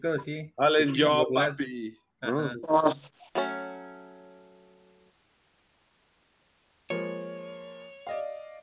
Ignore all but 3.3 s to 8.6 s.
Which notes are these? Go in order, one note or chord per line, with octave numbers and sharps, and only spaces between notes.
F#3 A3 C#4
F3 G#3 A#3 C#5
D5 D#5 F5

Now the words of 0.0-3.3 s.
creo que sí. Allen, yo, papi. ¿no? Ajá. No,